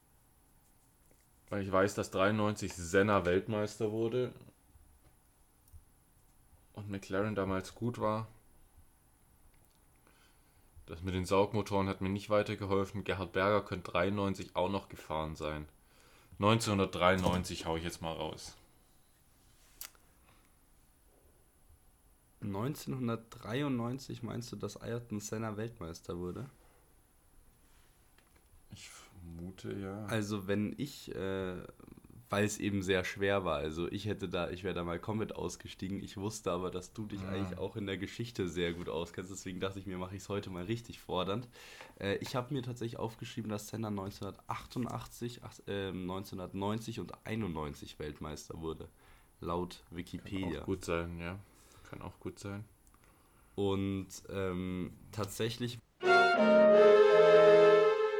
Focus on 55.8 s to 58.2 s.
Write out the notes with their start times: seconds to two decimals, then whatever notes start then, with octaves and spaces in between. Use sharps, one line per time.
56.04 C3 G3 F#4 A#4 F5
56.37 D#3 F#3 A3 C4 A#4 D#5
56.70 G#4 A4 C5
57.10 E3 D#5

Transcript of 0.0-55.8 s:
Weil ich weiß, dass 93 Senna Weltmeister wurde. Und McLaren damals gut war. Das mit den Saugmotoren hat mir nicht weitergeholfen. Gerhard Berger könnte 93 auch noch gefahren sein. 1993 hau ich jetzt mal raus. 1993 meinst du, dass Ayrton Senna Weltmeister wurde? Ich vermute ja. Also wenn ich, äh, weil es eben sehr schwer war, also ich hätte da, ich wäre da mal komplett ausgestiegen. Ich wusste aber, dass du dich Ah. eigentlich auch in der Geschichte sehr gut auskennst. Deswegen dachte ich mir, mache ich es heute mal richtig fordernd. Äh, ich habe mir tatsächlich aufgeschrieben, dass Senna 1988, ach, äh, 1990 und 91 Weltmeister wurde. Laut Kann Wikipedia. auch gut sein, ja. Kann auch gut sein. Und ähm, tatsächlich